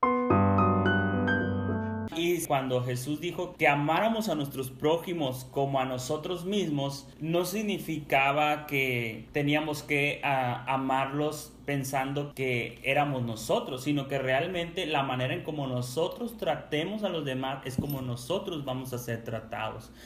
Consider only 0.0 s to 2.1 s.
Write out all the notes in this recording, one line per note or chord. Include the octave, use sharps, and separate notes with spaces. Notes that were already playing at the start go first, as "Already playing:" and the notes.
B3 C6
G2 D#6
F#3 D#6
G2 F#6
B3
G6
G2
A3